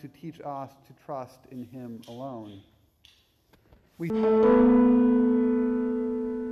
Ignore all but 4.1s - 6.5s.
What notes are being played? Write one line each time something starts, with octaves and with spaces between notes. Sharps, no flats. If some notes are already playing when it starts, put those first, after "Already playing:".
Already playing: A3
A3
B3